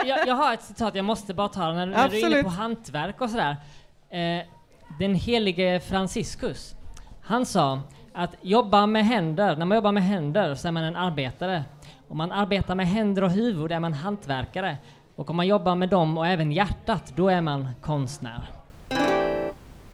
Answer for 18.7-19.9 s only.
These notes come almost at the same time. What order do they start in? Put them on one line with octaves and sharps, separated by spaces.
C4 E3 D4 A3 G4